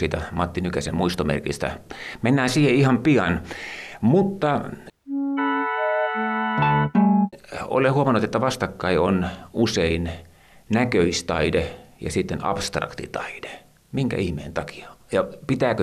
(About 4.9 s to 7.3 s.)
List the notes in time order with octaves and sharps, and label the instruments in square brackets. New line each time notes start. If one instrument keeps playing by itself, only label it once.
[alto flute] C#4
[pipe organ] A4 F#5 B5
[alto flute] D#5
A3
[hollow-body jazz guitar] D2 A5
[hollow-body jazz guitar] G3 A3 [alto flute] G#5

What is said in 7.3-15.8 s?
olen huomannut, että vastakkain on usein näköistaide ja sitten abstraktitaide. Minkä ihmeen takia? Ja pitääkö